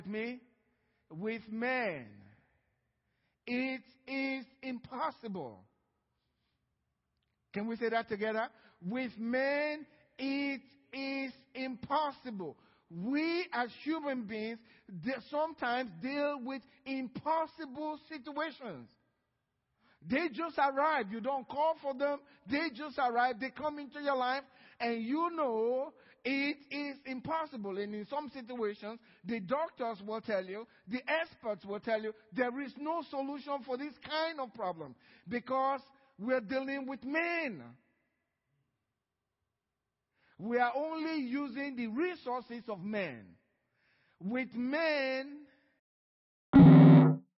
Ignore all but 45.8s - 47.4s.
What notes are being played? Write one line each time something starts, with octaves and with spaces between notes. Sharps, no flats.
D#3 F3 C4 C#4